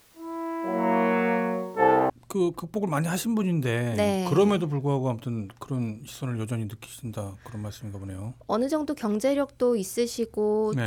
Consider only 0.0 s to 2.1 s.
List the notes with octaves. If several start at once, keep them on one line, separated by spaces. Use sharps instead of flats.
E4
F#3 A#3
C2 A4